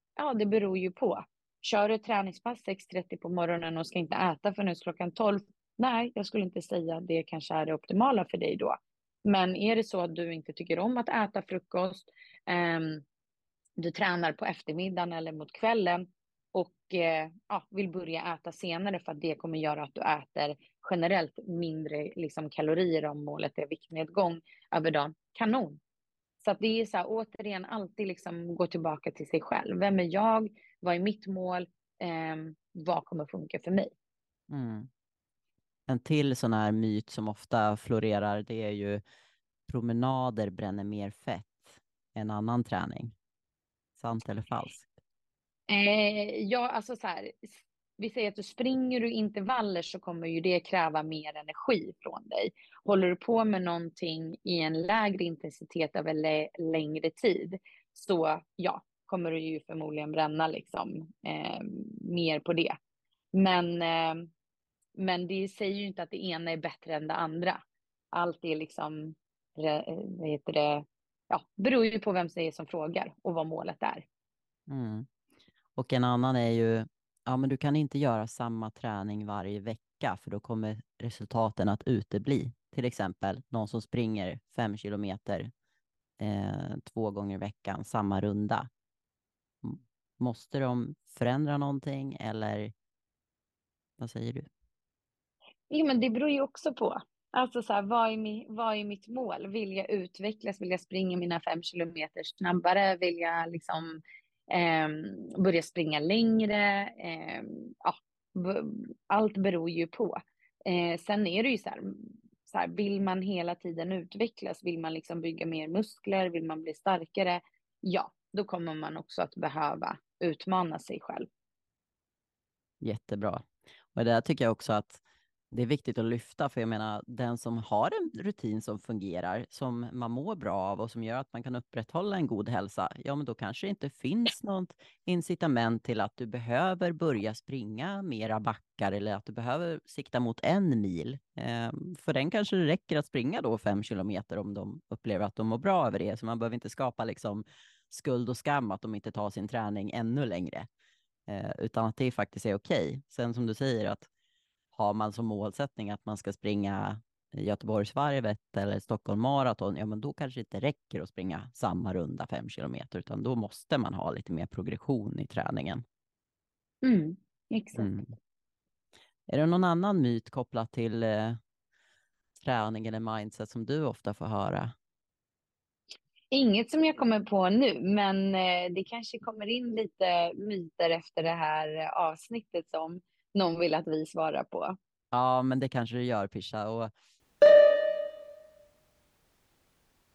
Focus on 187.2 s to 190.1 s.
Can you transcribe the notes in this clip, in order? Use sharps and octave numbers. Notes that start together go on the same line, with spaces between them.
D5 D#5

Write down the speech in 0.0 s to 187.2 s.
Ja, det beror ju på. Kör du ett träningspass 6.30 på morgonen och ska inte äta förrän klockan 12? Nej, jag skulle inte säga att det kanske är det optimala för dig då. Men är det så att du inte tycker om att äta frukost, eh, du tränar på eftermiddagen eller mot kvällen och eh, ja, vill börja äta senare för att det kommer göra att du äter generellt mindre liksom, kalorier om målet är viktnedgång över dagen. Kanon! Så att det är så här, återigen alltid liksom gå tillbaka till sig själv. Vem är jag? Vad är mitt mål? Eh, vad kommer funka för mig? Mm. En till sån här myt som ofta florerar, det är ju promenader bränner mer fett än annan träning. Sant eller falskt? Eh, ja, alltså så här, vi säger att du springer du intervaller så kommer ju det kräva mer energi från dig. Håller du på med någonting i en lägre intensitet över längre tid så ja, kommer du ju förmodligen bränna liksom eh, mer på det. Men, eh, men det säger ju inte att det ena är bättre än det andra. Allt är liksom, eh, vad heter det, ja, beror ju på vem det är som frågar och vad målet är. Mm. Och en annan är ju, ja men du kan inte göra samma träning varje vecka för då kommer resultaten att utebli. Till exempel någon som springer fem kilometer eh, två gånger i veckan, samma runda. Måste de förändra någonting eller vad säger du? Jo, men det beror ju också på. Alltså så här, vad, är mi, vad är mitt mål? Vill jag utvecklas? Vill jag springa mina fem kilometer snabbare? Vill jag liksom eh, börja springa längre? Eh, ja, allt beror ju på. Eh, sen är det ju så här, så här, vill man hela tiden utvecklas, vill man liksom bygga mer muskler, vill man bli starkare, ja, då kommer man också att behöva utmana sig själv. Jättebra. Och det där tycker jag också att det är viktigt att lyfta, för jag menar, den som har en rutin som fungerar, som man mår bra av och som gör att man kan upprätthålla en god hälsa, ja, men då kanske det inte finns något incitament till att du behöver börja springa mera backar eller att du behöver sikta mot en mil. Eh, för den kanske det räcker att springa då fem kilometer om de upplever att de mår bra över det, så man behöver inte skapa liksom skuld och skam att de inte tar sin träning ännu längre, eh, utan att det faktiskt är okej. Okay. Sen som du säger att har man som målsättning att man ska springa Göteborgsvarvet eller Stockholm Marathon, ja men då kanske det inte räcker att springa samma runda fem kilometer, utan då måste man ha lite mer progression i träningen. Mm, exakt. Mm. Är det någon annan myt kopplat till eh, träning eller mindset som du ofta får höra? Inget som jag kommer på nu, men eh, det kanske kommer in lite myter efter det här avsnittet som någon vill att vi svarar på. Ja, men det kanske det gör Pisha och